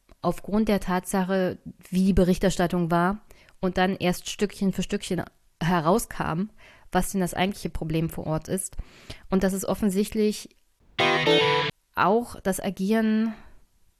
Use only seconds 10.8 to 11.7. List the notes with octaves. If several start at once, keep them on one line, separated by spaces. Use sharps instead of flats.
D#3 B3 F4 G4 D#5 F5
E3 D4 D#4 A4 F#5
D3 E3 B4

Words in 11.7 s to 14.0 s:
auch das Agieren